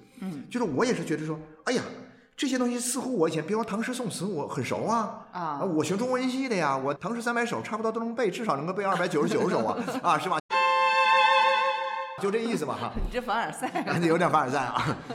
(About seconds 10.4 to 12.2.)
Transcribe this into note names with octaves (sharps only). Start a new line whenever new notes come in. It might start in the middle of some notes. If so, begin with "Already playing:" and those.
C5 A5